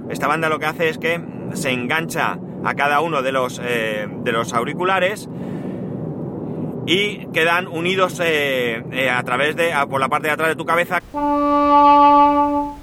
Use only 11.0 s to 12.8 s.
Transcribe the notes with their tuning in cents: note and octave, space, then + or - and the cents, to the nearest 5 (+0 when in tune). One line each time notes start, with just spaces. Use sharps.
D4 -25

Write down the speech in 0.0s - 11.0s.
Esta banda lo que hace es que se engancha a cada uno de los, eh, de los auriculares y quedan unidos eh, a través de, por la parte de atrás de tu cabeza